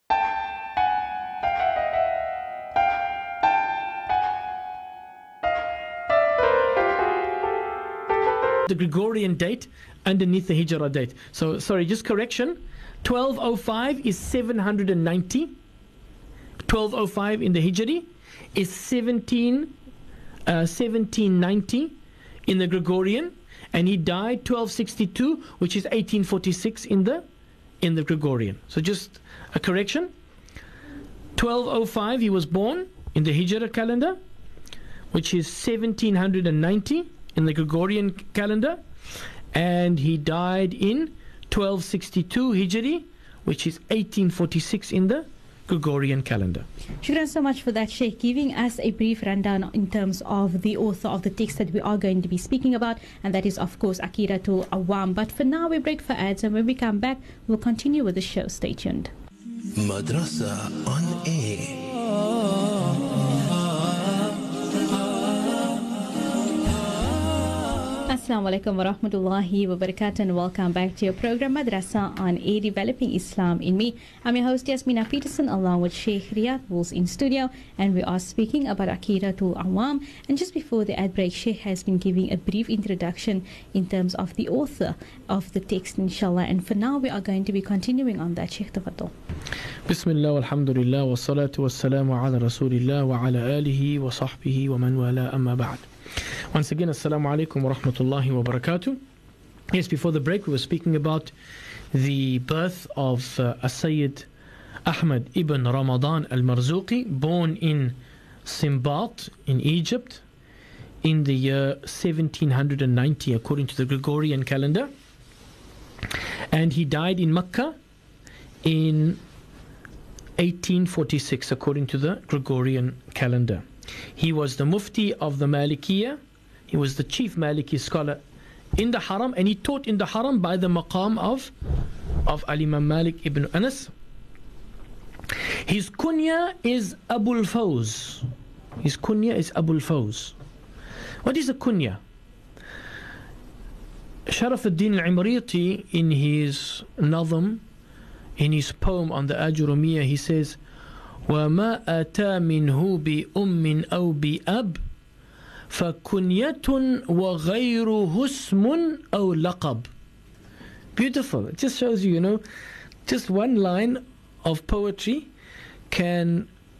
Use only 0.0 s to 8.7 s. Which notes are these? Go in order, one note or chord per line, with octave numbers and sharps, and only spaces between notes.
G5 A5
F#5 G#5
F5 G5
E5 F#5
D#5 F5
E5 F#5
F5 G5
G5 A5
F#5 G#5
D#5 F5
D5 E5
B4
A#4 C5
F4 G4
F#4 G#4
G4 A4
G4 A4
A4 B4
A#4 C5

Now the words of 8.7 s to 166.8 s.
the Gregorian date underneath the Hijrah date. So sorry, just correction. 1205 is 790. 1205 in the Hijri is 17, uh, 1790 in the Gregorian, and he died 1262, which is 1846 in the in the Gregorian. So just a correction. 1205 he was born in the Hijrah calendar, which is 1790 in the Gregorian calendar, and he died in 1262 Hijri, which is 1846 in the Gregorian calendar. Shukran so much for that, Sheikh, giving us a brief rundown in terms of the author of the text that we are going to be speaking about, and that is, of course, Aqidatul Awam. But for now, we break for ads, and when we come back, we'll continue with the show. Stay tuned. Madrasa on air. Assalamu alaikum wa rahmatullahi wa barakatuh and welcome back to your program Madrasa on Air Developing Islam in Me. I'm your host Yasmina Peterson along with Sheikh Riyad Wools in studio and we are speaking about Aqidatul Awam and just before the ad break Sheikh has been giving a brief introduction in terms of the author of the text inshallah and for now we are going to be continuing on that Sheikh Tafatul. Bismillah alhamdulillah wa salatu wa salamu ala rasulillah wa ala alihi wa sahbihi wa man wala amma ba'd. Once again, Assalamu alaikum wa rahmatullahi wa barakatuh. Yes, before the break, we were speaking about the birth of uh, Sayyid Ahmad ibn Ramadan al Marzuqi, born in Simbat in Egypt in the year 1790, according to the Gregorian calendar. And he died in Mecca in 1846, according to the Gregorian calendar. He was the Mufti of the Malikiya. He was the chief Maliki scholar in the Haram, and he taught in the Haram by the maqam of of Al Imam Malik ibn Anas. His kunya is Abul Fawz. His kunya is Abul Fawz. What is a kunya? Sharaf ad-Din al-Imriti in his Nazm, in his poem on the Ajurumiyya, he says, وما أتى منه بأم أو بأب فكنية وغيره اسم أو لقب Beautiful. It just shows you, you know, just one line of poetry can